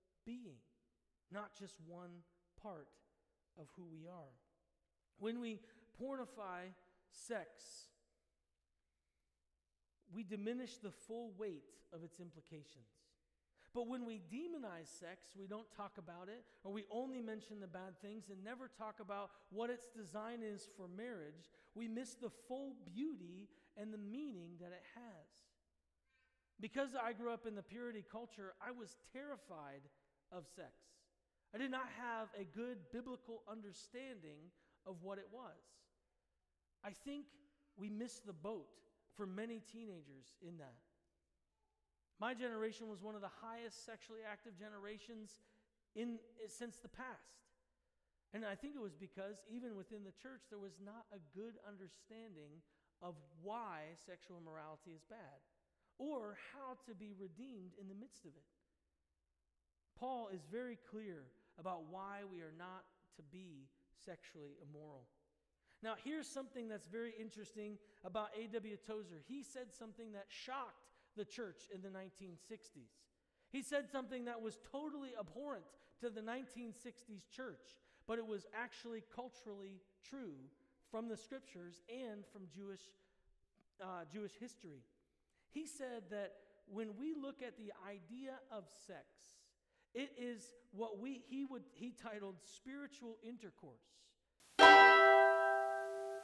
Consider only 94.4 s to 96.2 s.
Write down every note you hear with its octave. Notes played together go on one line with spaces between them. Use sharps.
G4 E5 B5